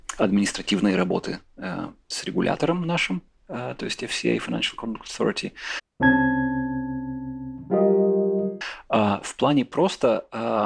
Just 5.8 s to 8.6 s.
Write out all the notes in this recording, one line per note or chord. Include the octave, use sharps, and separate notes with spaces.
C2 C3 C4 C#4 A5 G#6
F#3 G3 F4 G4 A#4 D#5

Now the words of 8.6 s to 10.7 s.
э, в плане просто